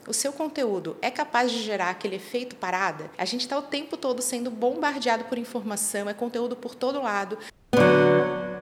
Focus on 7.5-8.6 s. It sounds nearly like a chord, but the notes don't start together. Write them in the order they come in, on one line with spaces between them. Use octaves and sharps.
B3 D3 F#3